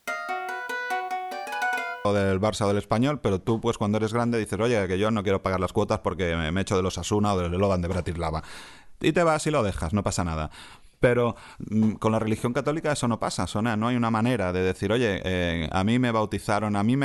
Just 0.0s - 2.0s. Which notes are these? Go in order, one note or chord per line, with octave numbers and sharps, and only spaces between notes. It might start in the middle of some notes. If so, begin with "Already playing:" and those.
D#5 F5
F#4
B4
B4
F#4
F#4
D5 G5
G#5
B4
F#5
B4 F5